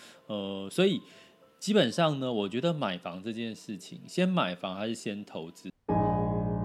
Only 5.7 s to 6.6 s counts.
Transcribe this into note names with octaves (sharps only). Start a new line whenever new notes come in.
A#1 G#2 D#3 G#3 D#5 G#5